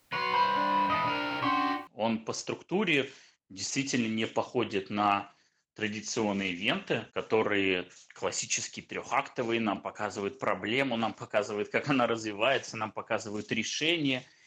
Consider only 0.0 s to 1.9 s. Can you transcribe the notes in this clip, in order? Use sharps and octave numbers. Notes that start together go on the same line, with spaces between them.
F#3 B4 C#5 C6
G2 C5 B5
D4
E3 G#3 D#5 A5
C3 D4 A#4
C#4 D4 F#4 G4 C6 C#6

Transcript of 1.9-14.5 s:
Он по структуре действительно не походит на традиционные ивенты, которые классические трехактовые, нам показывают проблему, нам показывают, как она развивается, нам показывают решение